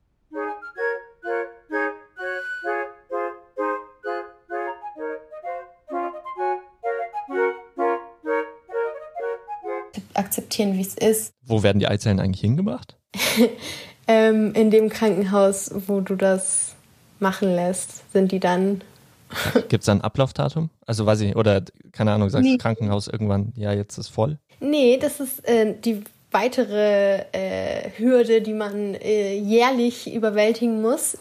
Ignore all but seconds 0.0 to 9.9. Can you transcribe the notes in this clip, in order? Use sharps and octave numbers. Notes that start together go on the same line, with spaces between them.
D#4 G#4 C#5
G#5
F6
F#4 A#4 C#5 G#6
F4 A#4 C#5 F#6
D#4 G#4 C#5 G#6
F#4 C#5 F#6
F4 G#4 C#5
F4 G#4 C5
D#4 G#4 C5
F4 G#4 C5 F#6
F4 G#4 C#5 F#6
A#5
G#5
D#4 A#4 C#5 D#5
D#5
D#5
F#4 C5 F5
C#4 F4 C5 D#5
D#5
D#5
C6
F#4 C#5 G#5
F#4 A#4 C#5 F5
F5
G#5
C#4 F#4 A#4 F#5
C#4 F4 A#4 C#5
D#4 A#4 C#5
F#4 A#4 C#5 F#5
D#5
C#5
D#5
F#4 A#4 C#5 F5
G#5
F4 G#4 C5 F#5